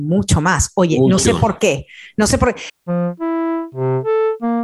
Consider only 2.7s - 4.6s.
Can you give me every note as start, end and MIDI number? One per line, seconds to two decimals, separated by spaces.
2.88 3.08 53
3.20 3.64 64
3.75 3.98 48
4.04 4.31 69
4.42 4.61 58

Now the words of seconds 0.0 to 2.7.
mucho más. Oye, no sé por qué, no sé por qué.